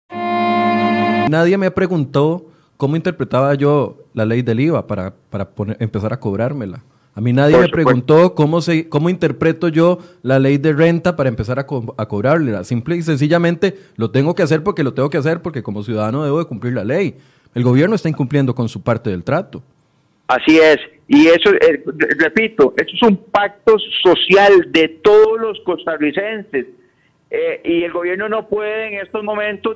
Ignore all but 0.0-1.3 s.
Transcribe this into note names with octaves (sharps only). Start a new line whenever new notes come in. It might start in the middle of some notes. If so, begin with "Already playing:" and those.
A2 G#3 D4 F4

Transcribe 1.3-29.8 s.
nadie me preguntó cómo interpretaba yo la ley del IVA para, para empezar a cobrármela. A mí nadie me preguntó cómo, se, cómo interpreto yo la ley de renta para empezar a, a cobrarla. Simple y sencillamente lo tengo que hacer porque lo tengo que hacer porque como ciudadano debo de cumplir la ley. El gobierno está incumpliendo con su parte del trato. Así es. Y eso, eh, repito, esto es un pacto social de todos los costarricenses. Eh, y el gobierno no puede en estos momentos